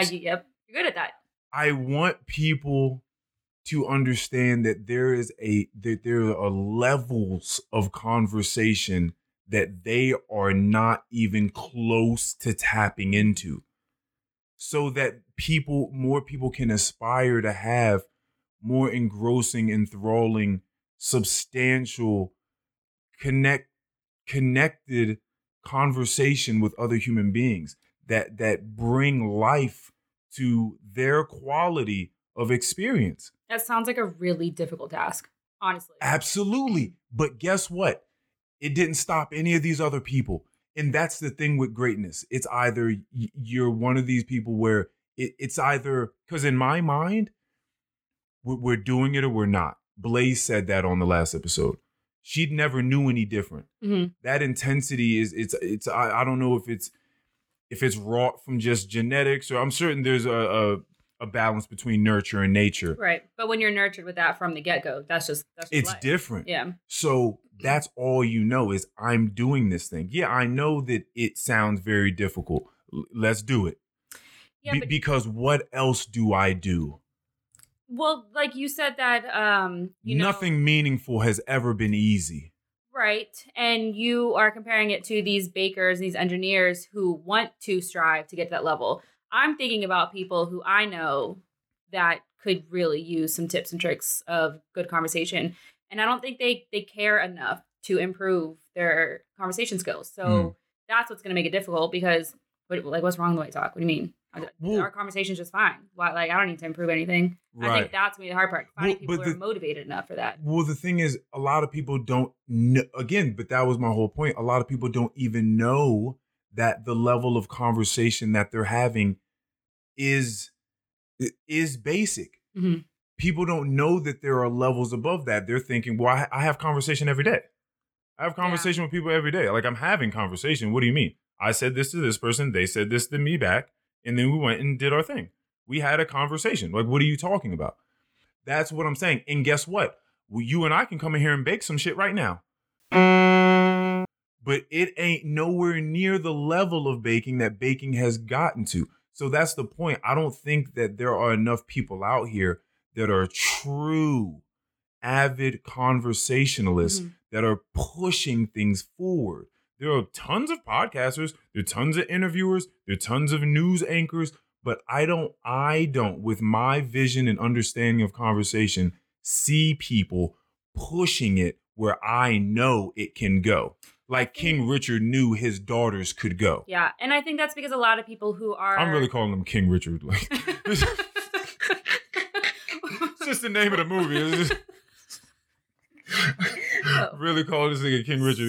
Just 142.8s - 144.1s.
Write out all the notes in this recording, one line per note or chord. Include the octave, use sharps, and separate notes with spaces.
F#3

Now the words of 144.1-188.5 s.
But it ain't nowhere near the level of baking that baking has gotten to. So that's the point. I don't think that there are enough people out here that are true, avid conversationalists Mhm. that are pushing things forward. There are tons of podcasters, there are tons of interviewers, there are tons of news anchors, but I don't, I don't, with my vision and understanding of conversation, see people pushing it where I know it can go. Like mm-hmm. King Richard knew his daughters could go. Yeah, and I think that's because a lot of people who are I'm really calling him King Richard. Like, it's just the name of the movie. It's just- oh. really call this nigga King Richard.